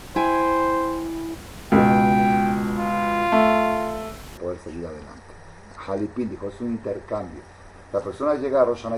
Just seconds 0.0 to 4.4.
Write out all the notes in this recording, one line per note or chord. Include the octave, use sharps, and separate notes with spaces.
E4 C5 G5 G#5
C#2 B2 G5
F4
A3